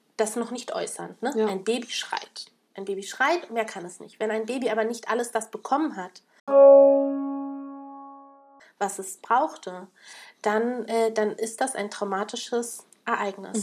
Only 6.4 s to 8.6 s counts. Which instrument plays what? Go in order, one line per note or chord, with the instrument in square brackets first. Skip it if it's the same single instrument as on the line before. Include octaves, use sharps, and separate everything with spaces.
[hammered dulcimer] C#4 C#5 D#5